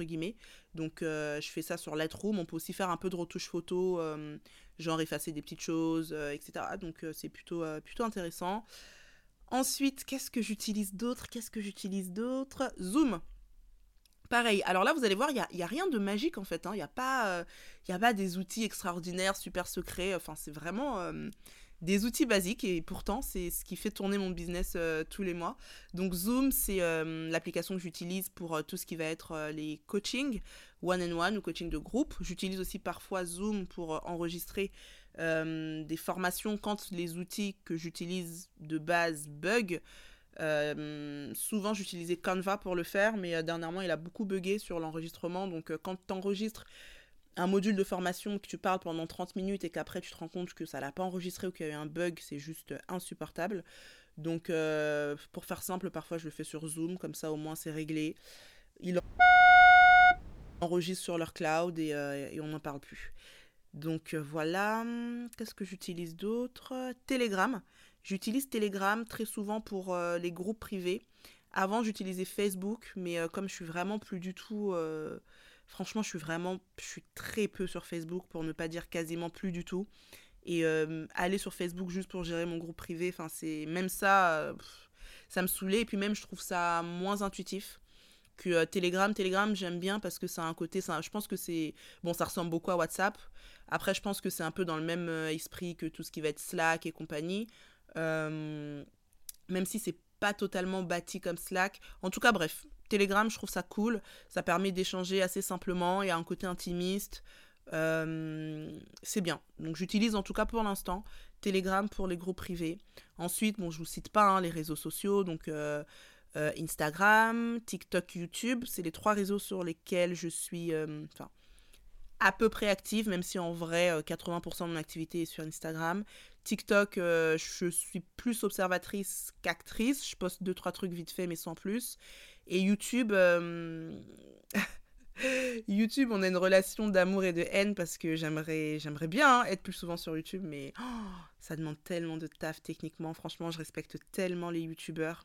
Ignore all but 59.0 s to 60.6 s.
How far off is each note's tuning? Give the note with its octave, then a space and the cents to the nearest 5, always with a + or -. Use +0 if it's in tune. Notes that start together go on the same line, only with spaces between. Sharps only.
F#5 -35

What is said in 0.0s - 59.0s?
guillemets. Donc je fais ça sur Lightroom. On peut aussi faire un peu de retouche photo, genre effacer des petites choses, etc. Donc c'est plutôt, plutôt intéressant. Ensuite, qu'est-ce que j'utilise d'autre? Qu'est-ce que j'utilise d'autre? Zoom. Pareil, alors là vous allez voir, il n'y a, a, rien de magique en fait, hein. il n'y a, pas, euh, a pas des outils extraordinaires, super secrets, enfin c'est vraiment euh, des outils basiques et pourtant c'est ce qui fait tourner mon business euh, tous les mois. Donc Zoom c'est l'application que j'utilise pour tout ce qui va être les coachings, one and one ou coaching de groupe. J'utilise aussi parfois Zoom pour enregistrer des formations quand les outils que j'utilise de base bug. Euh, souvent, j'utilisais Canva pour le faire, mais euh, dernièrement, il a beaucoup bugué sur l'enregistrement. Donc, euh, quand tu enregistres un module de formation que tu parles pendant 30 minutes et qu'après tu te rends compte que ça l'a pas enregistré ou qu'il y a eu un bug, c'est juste insupportable. Donc, pour faire simple, parfois je le fais sur Zoom, comme ça au moins c'est réglé. Ils